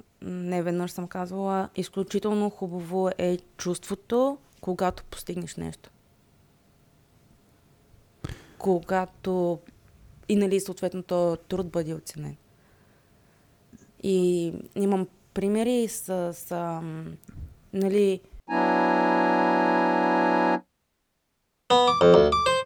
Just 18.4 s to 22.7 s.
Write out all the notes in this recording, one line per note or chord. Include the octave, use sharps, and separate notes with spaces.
F#3 B3 D4 E4 G#5 A#5
B3
D6
F2
D2
D6
C5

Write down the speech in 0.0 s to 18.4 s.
не веднъж съм казвала, изключително хубаво е чувството, когато постигнеш нещо. Когато и нали съответно то труд бъде оценен. И имам примери с, с нали,